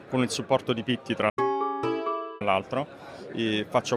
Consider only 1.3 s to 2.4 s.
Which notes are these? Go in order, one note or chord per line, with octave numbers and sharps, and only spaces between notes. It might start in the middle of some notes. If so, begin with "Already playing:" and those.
C#4 G4
G#4
E4 A4
G#4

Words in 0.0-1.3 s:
con il supporto di Pitti tra